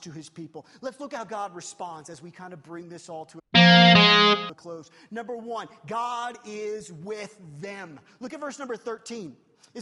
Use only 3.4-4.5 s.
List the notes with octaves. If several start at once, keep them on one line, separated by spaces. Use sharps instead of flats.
F3 A#3
G#3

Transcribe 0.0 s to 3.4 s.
to his people. Let's look how God responds as we kind of bring this all to